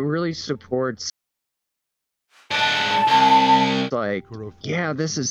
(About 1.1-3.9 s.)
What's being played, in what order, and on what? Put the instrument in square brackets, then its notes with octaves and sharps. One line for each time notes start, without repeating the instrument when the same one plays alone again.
[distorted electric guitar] G#2 D4 [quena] A5
[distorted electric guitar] C2